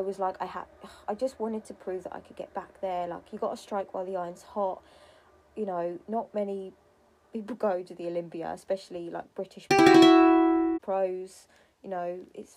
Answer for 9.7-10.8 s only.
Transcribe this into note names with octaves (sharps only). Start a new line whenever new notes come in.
G4
E4
F#4
E4
E5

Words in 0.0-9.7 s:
was like, I had, I just wanted to prove that I could get back there. Like, you got to strike while the iron's hot. You know, not many people go to the Olympia, especially like British